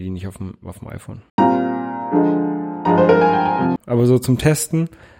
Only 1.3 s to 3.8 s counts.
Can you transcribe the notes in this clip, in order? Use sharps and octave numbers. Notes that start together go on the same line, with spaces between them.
A#2 G3 C4 F4 A#5
D3 F3 G#3
G2 F3 G#3 A#5
C5
A#4
G#5
G5
G#5
C3 F3